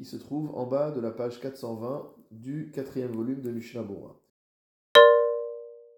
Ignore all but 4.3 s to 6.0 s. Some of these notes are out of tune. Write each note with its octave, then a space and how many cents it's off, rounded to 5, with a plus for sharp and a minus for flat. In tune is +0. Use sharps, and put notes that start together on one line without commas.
A#4 +25 D5 +0 C6 +0